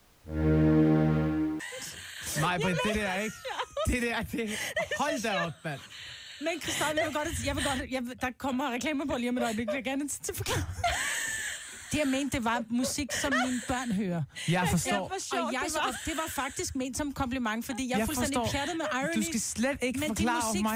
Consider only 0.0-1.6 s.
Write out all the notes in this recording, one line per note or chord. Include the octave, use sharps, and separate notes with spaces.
D#2 D#3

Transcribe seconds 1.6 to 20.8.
Nej, men det der, ikke? Det der, det... Hold da op, mand. Men Christoffer, jeg vil godt, jeg vil godt, jeg vil, der kommer reklamer på lige om et øjeblik, Jeg vil gerne til forklare. Det jeg mente, det var musik, som mine børn hører. Jeg forstår. Ja, hvor sjovt og jeg, det så, var. det var faktisk ment som kompliment, fordi jeg, Jeg er fuldstændig forstår. pjattet med irony. Du skal slet ikke Men forklare musik mig.